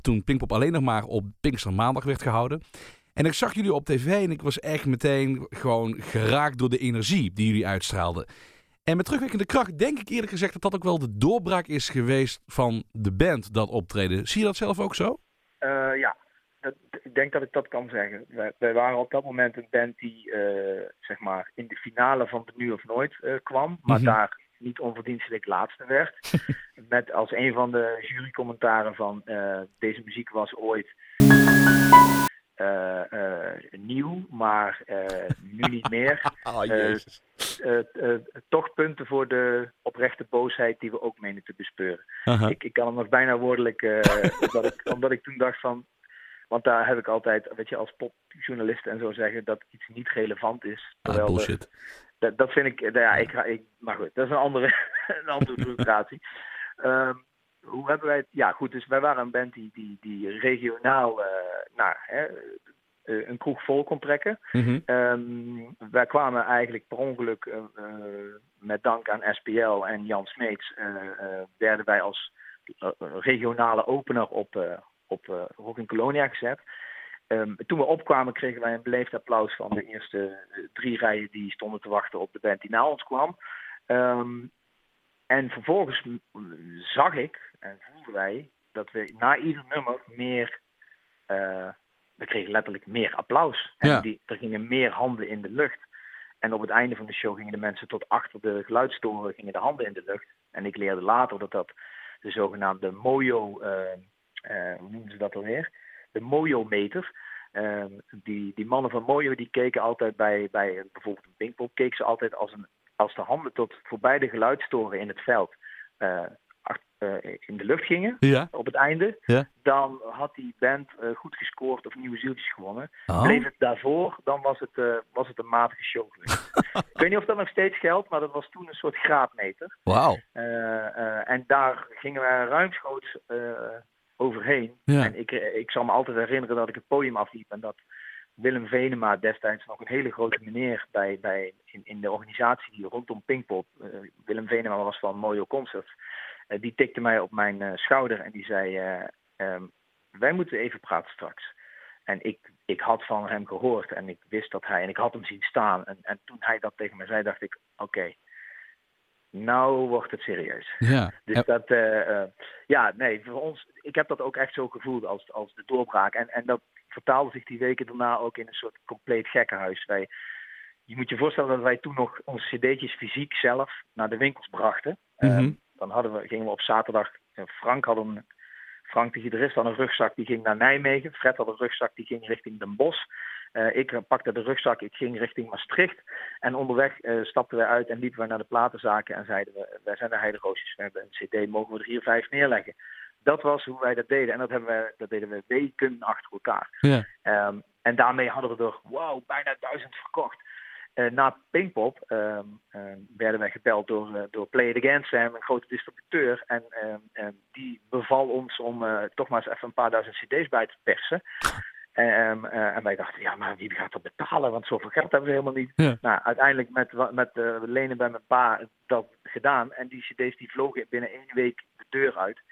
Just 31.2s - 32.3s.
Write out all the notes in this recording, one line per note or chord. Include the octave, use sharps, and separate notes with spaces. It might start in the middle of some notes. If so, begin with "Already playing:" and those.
Already playing: C#3 G#3
G#6
G#6
F#6
B5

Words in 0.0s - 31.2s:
Toen Pinkpop alleen nog maar op Pinkstermaandag werd gehouden. En ik zag jullie op tv en ik was echt meteen gewoon geraakt door de energie die jullie uitstraalden. En met terugwerkende kracht denk ik eerlijk gezegd dat dat ook wel de doorbraak is geweest van de band, dat optreden. Zie je dat zelf ook zo? Ja, ik denk dat ik dat kan zeggen. Wij, wij waren op dat moment een band die eh, zeg maar in de finale van de Nu of Nooit eh, kwam, maar Mhm. daar niet onverdienstelijk laatste werd. Met als een van de jurycommentaren van eh, deze muziek was ooit